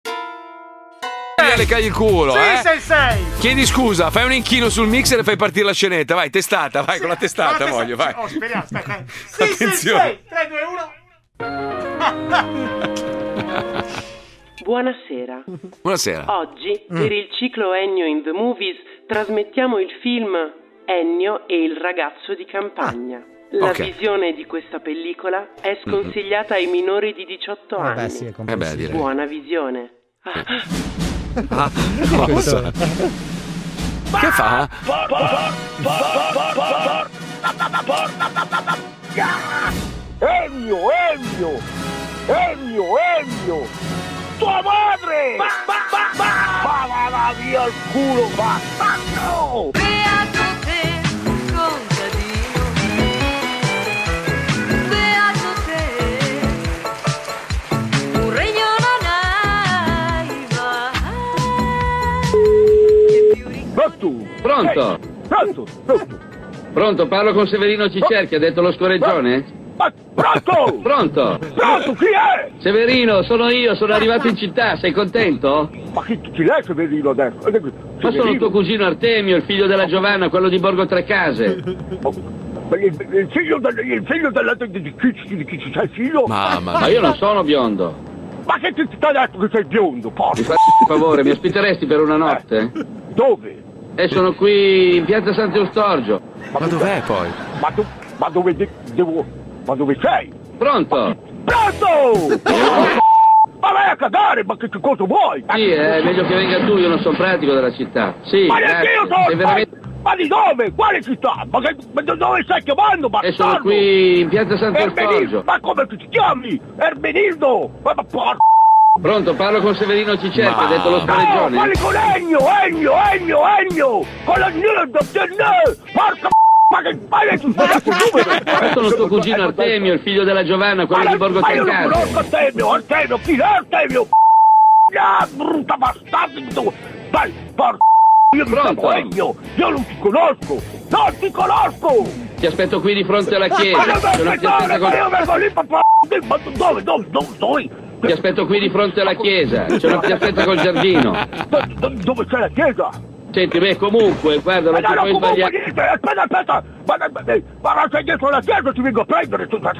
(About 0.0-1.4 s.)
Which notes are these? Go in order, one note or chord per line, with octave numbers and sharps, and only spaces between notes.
E4 F4 A#4
B4 C5 F#5 A#5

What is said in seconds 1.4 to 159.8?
sei lì a leccare il culo, Sì, eh? sensei! Chiedi scusa, fai un inchino sul mixer e fai partire la scenetta. Vai, testata, vai con la testata, Guarda, voglio, vai. Oh, speriamo, aspetta. Sì, Attenzione. sensei! 3, 2, 1. Buonasera. Buonasera. Oggi, Mm. per il ciclo Ennio in the Movies, trasmettiamo il film Ennio e il ragazzo di campagna. La Ok. visione di questa pellicola è sconsigliata ai minori di 18 anni. Vabbè, sì, è Eh beh, direi. Buona visione. Ah, cosa? Che fa? Elio, Elio, Elio, Elio, tua madre! Va, va, va, va! Va, va, va via il culo, bastardo! Beato te, contadino. Beato te. Un regno non hai mai. Pronto? Pronto? Pronto? Pronto? Pronto, parlo con Severino Cicerchi, ha detto lo scoreggione? Pronto? Pronto? Pronto, chi è? Severino, sono io, sono arrivato in città, sei contento? Ma chi, chi è Severino adesso? Ma sono Severino? tuo cugino Artemio, il figlio della Giovanna, quello di Borgo Tre Case. Ma Il, il figlio del, il figlio della, di, di, chi, di chi ci sei figlio? Ma io non sono biondo. Ma che ti ha detto che sei biondo, Mi porco? fai un favore, mi ospiteresti per una notte? Dove? Eh, sono qui in piazza Sant'Eustorgio. Ma dov'è poi? Ma, do, ma dove de- devo... Ma dove sei? Pronto? Pronto! ma vai a cagare, ma che, che cosa vuoi? Sì, è meglio che venga tu, io non sono pratico della città. Sì, ma neanche io sono... Veramente... Ma di dove? Quale città? Ma, che, ma dove stai chiamando, E bastardo? sono qui in piazza Sant'Eustorgio. ma come ti chiami? Ermenildo! Ma, ma porco! Pronto, parlo con Severino Cicerchi, ha detto lo No, scoreggione? parli con Ennio, Ennio, Ennio, Ennio! Con la porca ma che palle tu stai a Ma sono tuo cugino Artemio, il figlio della Giovanna, quello di Borgo Ma io non conosco Artemio, Artemio, chi è Artemio? Ah, brutta bastardo! tu- Dai, porca io mi Pronto? chiamo Ennio, io non ti conosco! Non ti conosco! Ti aspetto qui di fronte alla Ma chiesa. non ma io col... vengo lì, papà! Ma tu dove, dove, dove sei? Ti aspetto qui di fronte alla chiesa. C'è una piazzetta col giardino. Do- do- Dove c'è la chiesa? Senti, beh, comunque, guarda, Ma non ti no, puoi no, sbagliare. aspetta, aspetta! Ma, ma, ma, ma, ma sei dietro la chiesa ti vengo a prendere, ti,